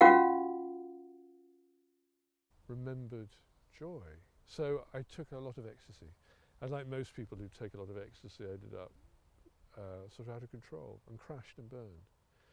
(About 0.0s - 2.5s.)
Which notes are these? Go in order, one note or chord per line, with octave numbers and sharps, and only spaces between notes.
C#4 F4 F#4 F5 F#5